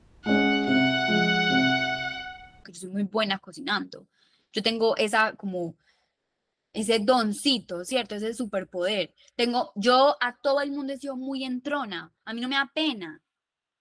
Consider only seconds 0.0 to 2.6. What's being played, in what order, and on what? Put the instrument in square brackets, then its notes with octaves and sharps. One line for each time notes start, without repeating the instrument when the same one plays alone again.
[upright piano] G#3 C#4 [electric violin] F#5
[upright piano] C3 [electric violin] F#5
[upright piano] F3 G#3
C3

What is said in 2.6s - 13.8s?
que yo soy muy buena cocinando. Yo tengo esa como ese doncito, ¿cierto? Ese superpoder. Tengo, yo a todo el mundo he sido muy entrona, a mí no me da pena.